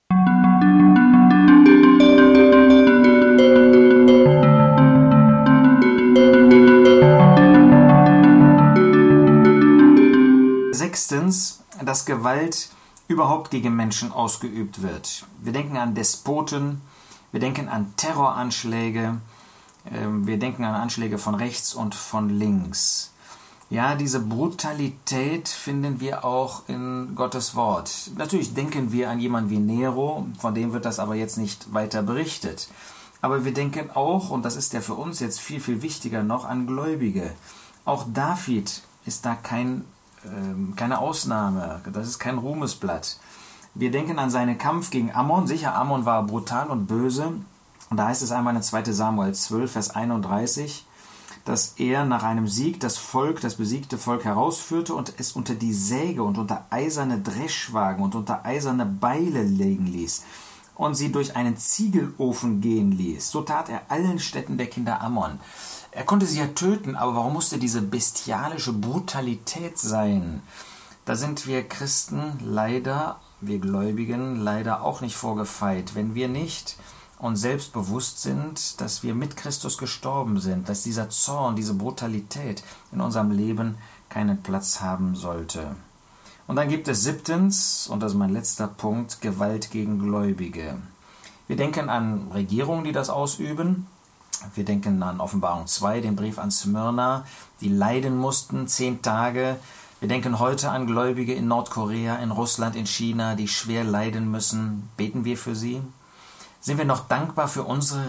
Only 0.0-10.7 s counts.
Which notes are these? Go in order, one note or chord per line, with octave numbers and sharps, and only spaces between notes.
F#3
B3
F#3
D4
F#3
B3
F#3
D4
C4
G4
C4
D5
C4
G4
C4
D5
B3
F#4
B3
C5
B3
F#4
B3
C5
D3
A3
D3
C4
D3
A3
D3
C4
B3
F#4
B3
C5
B3
F#4
B3
C5
D3
F#3
D4
B3
D3
F#3
D4
B3
D3
A3
F#4
D4
D3
A3
F#4
D4
C4
G4
C4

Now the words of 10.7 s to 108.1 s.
sechstens, dass Gewalt überhaupt gegen Menschen ausgeübt wird. Wir denken an Despoten, wir denken an Terroranschläge, ähm, wir denken an Anschläge von rechts und von links. Ja, diese Brutalität finden wir auch in Gottes Wort. Natürlich denken wir an jemanden wie Nero, von dem wird das aber jetzt nicht weiter berichtet. Aber wir denken auch, und das ist ja für uns jetzt viel, viel wichtiger noch, an Gläubige. Auch David ist da kein, äh, keine Ausnahme, das ist kein Ruhmesblatt. Wir denken an seinen Kampf gegen Ammon. Sicher, Ammon war brutal und böse. Und da heißt es einmal in 2 Samuel 12, Vers 31, dass er nach einem Sieg das Volk, das besiegte Volk herausführte und es unter die Säge und unter eiserne Dreschwagen und unter eiserne Beile legen ließ und sie durch einen Ziegelofen gehen ließ. So tat er allen Städten der Kinder Ammon. Er konnte sie ja töten, aber warum musste diese bestialische Brutalität sein? Da sind wir Christen leider wir Gläubigen leider auch nicht vorgefeit, wenn wir nicht uns selbst bewusst sind, dass wir mit Christus gestorben sind, dass dieser Zorn, diese Brutalität in unserem Leben keinen Platz haben sollte. Und dann gibt es siebtens, und das ist mein letzter Punkt, Gewalt gegen Gläubige. Wir denken an Regierungen, die das ausüben. Wir denken an Offenbarung 2, den Brief an Smyrna, die leiden mussten zehn Tage wir denken heute an Gläubige in Nordkorea, in Russland, in China, die schwer leiden müssen. Beten wir für sie? Sind wir noch dankbar für unsere